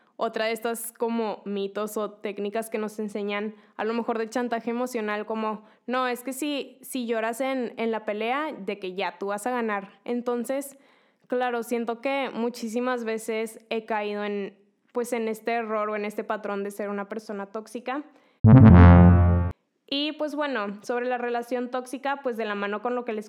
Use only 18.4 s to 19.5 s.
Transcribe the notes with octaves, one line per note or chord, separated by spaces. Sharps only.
A2
C3
A2
F2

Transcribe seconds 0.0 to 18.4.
otra de estas como mitos o técnicas que nos enseñan a lo mejor de chantaje emocional como, no, es que si, si lloras en, en la pelea, de que ya tú vas a ganar. Entonces, Claro, siento que muchísimas veces he caído en, pues, en este error o en este patrón de ser una persona tóxica.